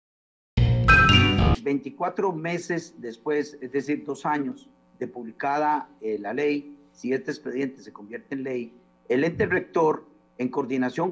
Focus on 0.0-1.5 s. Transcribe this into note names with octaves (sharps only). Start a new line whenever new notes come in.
A#1
F#1 E6 G6 D#7
G2 B2 B3 D7 F7
D1 A1